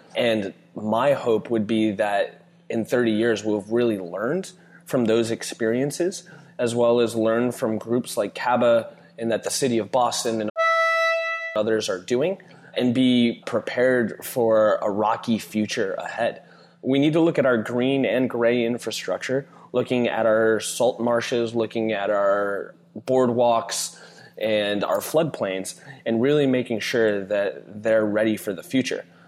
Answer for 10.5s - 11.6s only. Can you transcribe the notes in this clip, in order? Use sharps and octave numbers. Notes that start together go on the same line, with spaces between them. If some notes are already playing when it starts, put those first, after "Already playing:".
E5